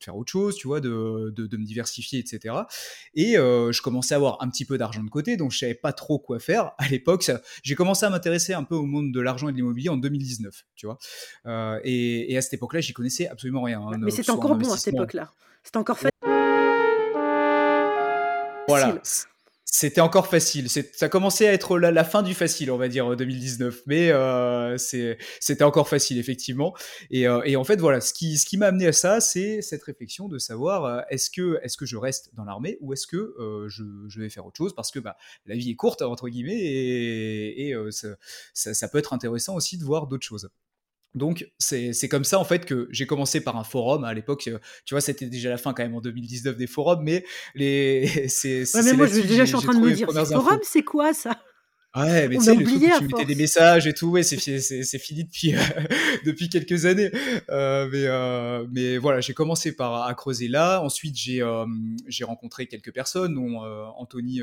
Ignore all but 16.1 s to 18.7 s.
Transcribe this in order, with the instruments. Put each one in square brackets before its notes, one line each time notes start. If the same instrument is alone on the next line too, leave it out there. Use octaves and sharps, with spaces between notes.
[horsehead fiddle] C#4 G#4 [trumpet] A#4
[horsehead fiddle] A4
[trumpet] D4 [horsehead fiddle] G#4
[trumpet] F5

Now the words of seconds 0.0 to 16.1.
faire autre chose, tu vois, de, de, de me diversifier, etc. Et je commençais à avoir un petit peu d'argent de côté, donc je savais pas trop quoi faire à l'époque. J'ai commencé à m'intéresser un peu au monde de l'argent et de l'immobilier en 2019, tu vois. Et, et, à cette époque-là, j'y connaissais absolument rien. Hein, Mais c'était encore bon à cette époque-là. C'était encore facile.